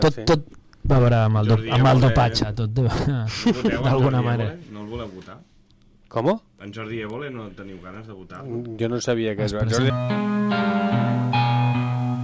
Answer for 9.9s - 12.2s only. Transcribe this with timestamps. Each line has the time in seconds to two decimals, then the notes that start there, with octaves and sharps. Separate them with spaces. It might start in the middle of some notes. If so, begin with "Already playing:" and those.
Already playing: B2 D#5
10.10 G#3
10.51 G3 F5
10.92 B2
11.33 B2 G#5
11.75 B2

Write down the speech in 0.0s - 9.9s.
Tot, sí. tot va veure amb el, do, amb el dopatge, tot d'alguna manera. No el voleu votar? Com? En Jordi Évole no teniu ganes de votar? Jo no sabia que Es el Jordi.